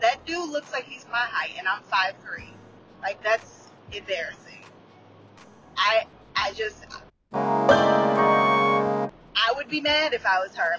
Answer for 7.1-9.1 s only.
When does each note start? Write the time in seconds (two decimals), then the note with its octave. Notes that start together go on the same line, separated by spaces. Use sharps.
7.34 C#3 F#3 G#3 A#3 E4
7.69 D#3 A3 C4 D5 E5 G6
8.18 F#3 D#4 G#4 C#6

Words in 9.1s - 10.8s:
I would be mad if I was her.